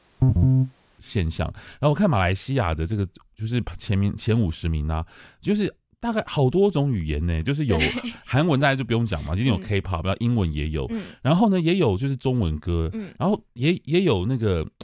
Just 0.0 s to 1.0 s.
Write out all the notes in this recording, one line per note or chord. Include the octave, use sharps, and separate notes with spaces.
C3
G#2
F2
C3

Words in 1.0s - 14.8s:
现象，然后我看马来西亚的这个就是前面前五十名啊，就是大概好多种语言呢，就是有 韩文，大家就不用讲嘛， 今天有 K-pop，然后英文也有，然后呢也有就是中文歌，然后也也有那个